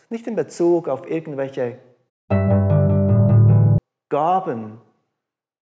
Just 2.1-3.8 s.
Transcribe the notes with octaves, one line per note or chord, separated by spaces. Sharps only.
G2 E5
G2
D3
D3
A2
A2
E3